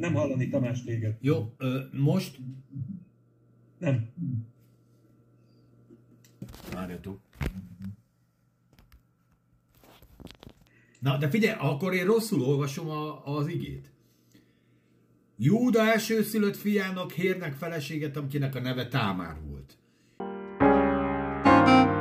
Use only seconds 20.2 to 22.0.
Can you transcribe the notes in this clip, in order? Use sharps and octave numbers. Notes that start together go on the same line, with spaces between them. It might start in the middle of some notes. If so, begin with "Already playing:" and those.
Already playing: G3 A#3 F4
C#2 C#3 G3 C#4 G#4
G2 D#3 A#3 C#4 F4 C5
C4